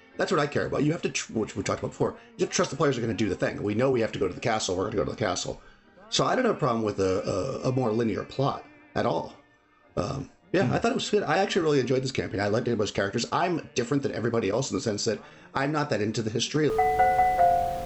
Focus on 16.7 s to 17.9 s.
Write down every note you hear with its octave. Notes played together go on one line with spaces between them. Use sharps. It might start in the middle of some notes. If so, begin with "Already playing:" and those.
Already playing: A4
F#5
C5 F#5
F#5
C5 F5